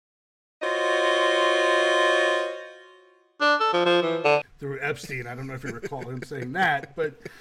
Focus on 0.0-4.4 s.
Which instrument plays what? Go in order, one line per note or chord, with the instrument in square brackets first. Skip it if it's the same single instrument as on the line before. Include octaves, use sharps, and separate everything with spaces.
[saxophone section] F4 F#4 C5 C#5 D#5
[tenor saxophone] D4
A4
F3
F3
E3
D3